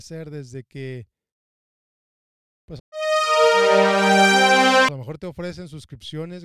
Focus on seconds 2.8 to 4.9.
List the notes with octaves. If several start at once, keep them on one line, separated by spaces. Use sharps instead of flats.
D#5
A#4
G3
G5
C4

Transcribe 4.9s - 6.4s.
a lo mejor te ofrecen suscripciones